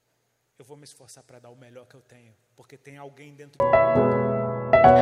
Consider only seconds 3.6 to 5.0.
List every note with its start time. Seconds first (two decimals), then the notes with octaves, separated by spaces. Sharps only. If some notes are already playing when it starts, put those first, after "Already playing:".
Already playing: B2 B3 C#5 B5
3.73 E5
3.95 B2 G#3 B3
4.73 E5
4.84 B2 B3 C#5 F#5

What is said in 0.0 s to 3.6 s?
eu vou me esforçar para dar o melhor que eu tenho, porque tem alguém dentro